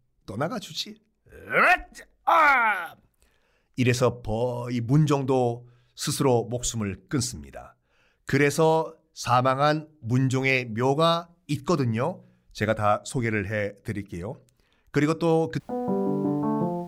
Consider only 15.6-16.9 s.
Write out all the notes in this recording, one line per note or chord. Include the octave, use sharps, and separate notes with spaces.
B3
G3
D3
D3
A3
F3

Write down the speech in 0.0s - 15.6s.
떠나가 주지. 아! 이래서 이 문종도 스스로 목숨을 끊습니다. 그래서 사망한 문종의 묘가 있거든요. 제가 다 소개를 해 드릴게요. 그리고 또그